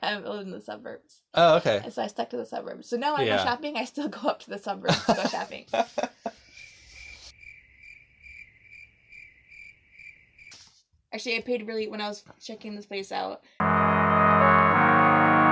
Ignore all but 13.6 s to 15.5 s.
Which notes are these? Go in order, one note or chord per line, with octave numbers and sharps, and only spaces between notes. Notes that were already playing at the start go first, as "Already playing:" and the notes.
Already playing: F#2 E3 G#3
D#5
D#5
C#5
G#2 D#3 F#3 A#3 D#4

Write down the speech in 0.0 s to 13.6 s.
I live in the suburbs, Oh, okay. and so I stuck to the suburbs. So now when I go shopping, I still go up to the suburbs to go shopping. Actually, I paid really when I was checking this place out.